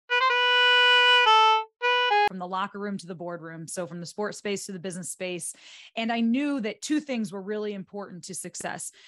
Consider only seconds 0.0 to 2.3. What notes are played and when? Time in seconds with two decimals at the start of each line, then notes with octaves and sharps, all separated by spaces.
0.11 B4
0.20 C5
0.30 B4
1.26 A4
1.83 B4
2.11 G#4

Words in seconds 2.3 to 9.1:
from the locker room to the boardroom. So from the sports space to the business space. And I knew that two things were really important to success